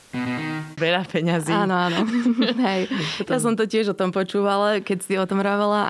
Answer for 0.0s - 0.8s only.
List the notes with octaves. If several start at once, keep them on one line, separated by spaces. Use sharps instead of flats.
B2
B2
D#3